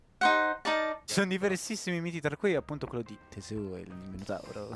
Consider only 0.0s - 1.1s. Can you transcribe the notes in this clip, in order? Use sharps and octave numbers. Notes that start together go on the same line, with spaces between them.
D#4 C5 F#5
D#4 A#4 D5 A5